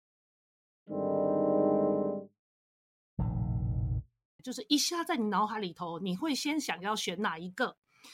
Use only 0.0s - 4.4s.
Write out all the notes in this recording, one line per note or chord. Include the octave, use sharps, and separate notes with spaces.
G#2 D3 D#3 G3 G#3 C4
F1 A#1 A2 D#3